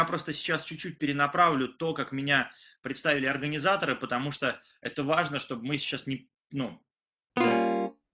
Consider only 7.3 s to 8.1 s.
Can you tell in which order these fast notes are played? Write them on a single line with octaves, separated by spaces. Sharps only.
B3 F4 A#3 G3 C#4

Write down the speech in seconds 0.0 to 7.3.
просто сейчас чуть-чуть перенаправлю то, как меня представили организаторы, потому что это важно, чтобы мы сейчас не, ну,